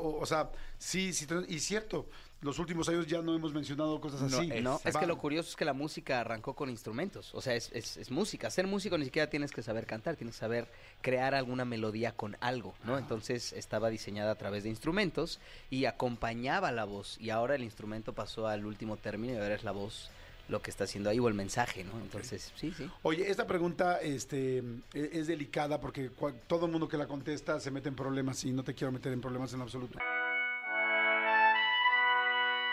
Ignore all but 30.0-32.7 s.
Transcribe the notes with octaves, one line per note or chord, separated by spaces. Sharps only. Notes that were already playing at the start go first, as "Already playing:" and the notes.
Already playing: B3 E4 F#5
A3 C#4 E4 F#5
A5
B5
B3 F#4 B5
B5